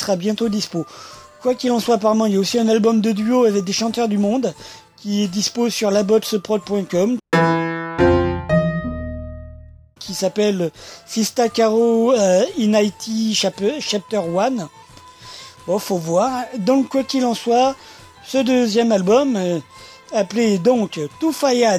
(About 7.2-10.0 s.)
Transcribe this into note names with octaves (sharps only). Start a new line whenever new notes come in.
E3
A#1 F2 C#3 F3 C4
C2 E3 F3 D#5
D#1 B3